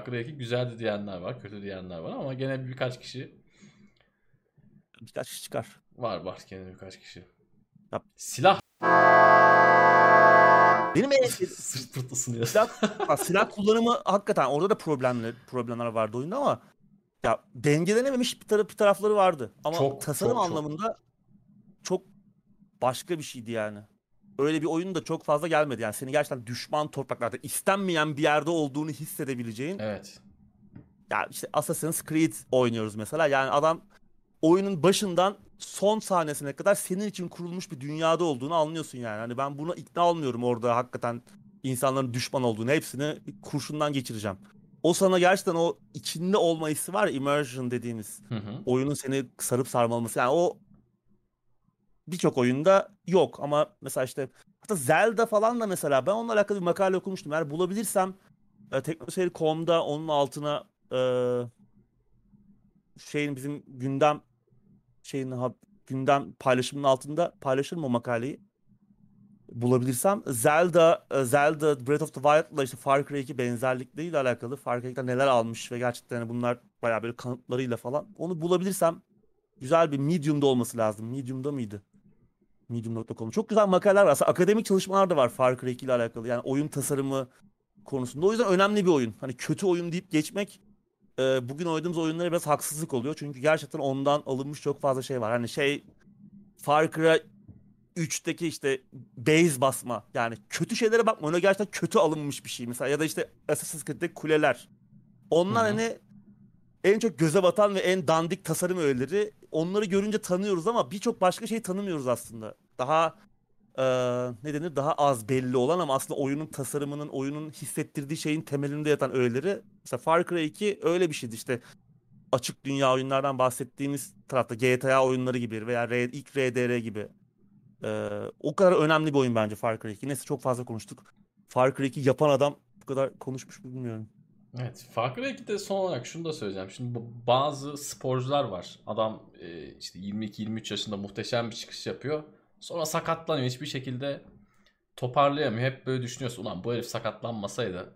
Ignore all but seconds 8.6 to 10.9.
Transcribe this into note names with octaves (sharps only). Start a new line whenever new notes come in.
B2 F3 A3 B3 E4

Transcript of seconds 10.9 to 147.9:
Benim en sırt pırt ısınıyor. Silah, silah kullanımı hakikaten orada da problemler problemler vardı oyunda ama ya dengelenememiş bir, taraf, bir tarafları vardı. Ama çok, tasarım çok, anlamında çok. çok başka bir şeydi yani. Öyle bir oyun da çok fazla gelmedi. Yani seni gerçekten düşman topraklarda istenmeyen bir yerde olduğunu hissedebileceğin. Evet. Ya işte Assassin's Creed oynuyoruz mesela. Yani adam oyunun başından son sahnesine kadar senin için kurulmuş bir dünyada olduğunu anlıyorsun yani. Hani ben buna ikna olmuyorum orada hakikaten insanların düşman olduğunu. Hepsini kurşundan geçireceğim o sana gerçekten o içinde olma hissi var immersion dediğimiz. Hı hı. Oyunun seni sarıp sarmalaması. Yani o birçok oyunda yok ama mesela işte hatta Zelda falan da mesela ben onunla alakalı bir makale okumuştum. Eğer bulabilirsem e, teknoseyir.com'da onun altına e, şeyin bizim gündem şeyin gündem paylaşımının altında paylaşırım o makaleyi bulabilirsem Zelda e, Zelda Breath of the Wild'la işte Far Cry 2 benzerlikleriyle alakalı Far Cry 2'den neler almış ve gerçekten hani bunlar bayağı böyle kanıtlarıyla falan onu bulabilirsem güzel bir Medium'da olması lazım. Medium'da mıydı? Medium.com. Çok güzel makaleler var. Aslında akademik çalışmalar da var Far Cry 2 ile alakalı. Yani oyun tasarımı konusunda. O yüzden önemli bir oyun. Hani kötü oyun deyip geçmek e, bugün oynadığımız oyunlara biraz haksızlık oluyor. Çünkü gerçekten ondan alınmış çok fazla şey var. Hani şey Far Cry 3'teki işte base basma yani kötü şeylere bakma. Ona gerçekten kötü alınmış bir şey mesela. Ya da işte Assassin's Creed'deki kuleler. Onlar Hı-hı. hani en çok göze batan ve en dandik tasarım öğeleri. Onları görünce tanıyoruz ama birçok başka şey tanımıyoruz aslında. Daha e, ne denir? Daha az belli olan ama aslında oyunun tasarımının oyunun hissettirdiği şeyin temelinde yatan öğeleri. Mesela Far Cry 2 öyle bir şeydi işte. Açık dünya oyunlardan bahsettiğimiz tarafta GTA oyunları gibi veya ilk RDR gibi ee, o kadar önemli bir oyun bence Far Cry 2. Neyse çok fazla konuştuk. Far Cry 2 yapan adam bu kadar konuşmuş mu bilmiyorum. Evet. Far Cry 2'de son olarak şunu da söyleyeceğim. Şimdi bazı sporcular var. Adam e, işte 22-23 yaşında muhteşem bir çıkış yapıyor. Sonra sakatlanıyor. Hiçbir şekilde toparlayamıyor. Hep böyle düşünüyorsun. Ulan bu herif sakatlanmasaydı